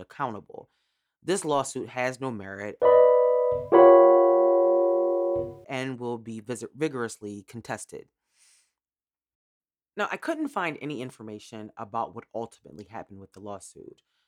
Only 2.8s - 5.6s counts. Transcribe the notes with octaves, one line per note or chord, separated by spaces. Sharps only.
B4 D5 D#5 B5
F4 G4 A#4 C#5 F#5 B5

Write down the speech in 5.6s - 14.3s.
and will be vis- vigorously contested. Now, I couldn't find any information about what ultimately happened with the lawsuit,